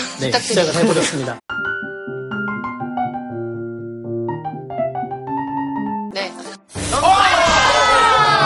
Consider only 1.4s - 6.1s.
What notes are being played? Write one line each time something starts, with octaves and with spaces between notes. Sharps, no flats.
F6
G3
F#6
G3
C3
G#3 F6
C6
B2
C6
B2 G5
F#5
B2
G5
A#2
A#2
A#2
A#2
D#3 A#5
G5
C3
F5
C3 E5
F#5
C3
G5
C#3 A5
A#5
C#3 A5
A#5
A5
G#3 A#5
A5